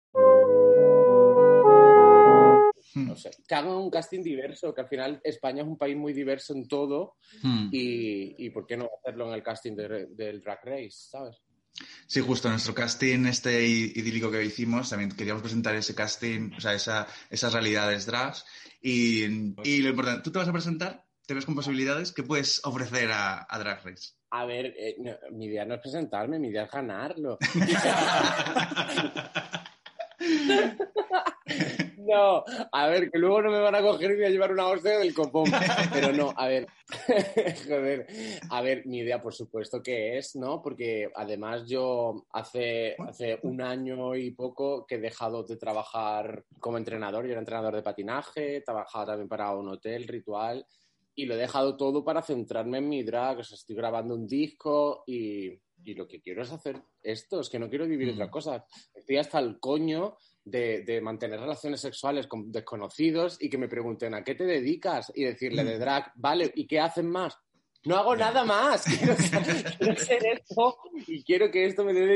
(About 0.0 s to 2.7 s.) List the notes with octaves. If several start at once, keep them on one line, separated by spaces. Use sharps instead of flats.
G#2 G3 C4 C5
G#2 D#3 B3 B4
D3 G#3 B3
B2 G3 B3
D3 G3 B3 B4
D3 F3 C4 G#4
G#2 F3 B3
C3 D#3 G3 B3